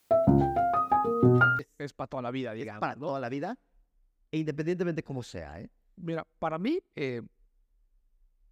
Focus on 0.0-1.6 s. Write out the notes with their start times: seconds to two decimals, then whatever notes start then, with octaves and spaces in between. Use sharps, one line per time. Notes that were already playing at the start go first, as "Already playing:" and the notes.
0.11 E5
0.27 C#2
0.41 G5
0.56 F5
0.73 D#6
0.92 G#5
1.04 A#3
1.23 B2
1.41 F6